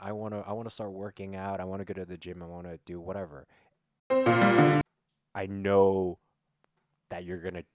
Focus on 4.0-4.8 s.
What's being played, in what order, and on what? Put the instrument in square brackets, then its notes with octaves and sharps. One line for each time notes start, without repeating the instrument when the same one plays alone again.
[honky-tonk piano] C4
A#2
G3
D3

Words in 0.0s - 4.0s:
I want to I want to start working out. I want to go to the gym. I want to do whatever."